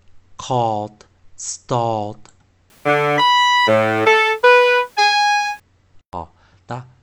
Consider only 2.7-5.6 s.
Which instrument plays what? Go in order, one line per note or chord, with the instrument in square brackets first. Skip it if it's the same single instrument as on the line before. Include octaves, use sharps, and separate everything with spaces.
[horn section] D3
B5
A2
A4
B4
G#5